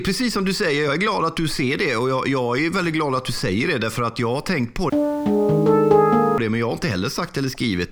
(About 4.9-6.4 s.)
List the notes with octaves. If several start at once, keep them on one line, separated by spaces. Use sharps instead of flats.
D4
G#3
D#3
A4
G#4
A#3